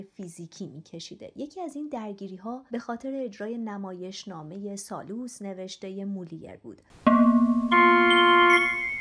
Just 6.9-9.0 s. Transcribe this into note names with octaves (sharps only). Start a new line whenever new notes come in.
A#3 B3
F4 C6 C#6
G7
C7 C#7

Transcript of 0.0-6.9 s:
فیزیکی میکشیده. یکی از این درگیری ها به خاطر اجرای نمایش نامه سالوس نوشته مولیر بود.